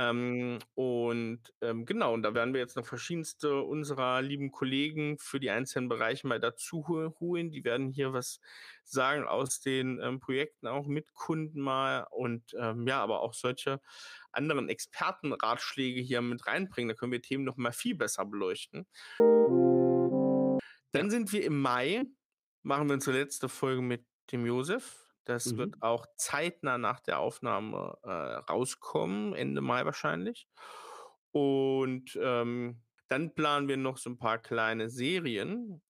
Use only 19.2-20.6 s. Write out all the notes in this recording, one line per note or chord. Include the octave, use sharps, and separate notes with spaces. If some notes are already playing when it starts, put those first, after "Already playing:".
Already playing: A3 D#4 G4 A#4
C3 F3 C4 F4
D3 G3 C4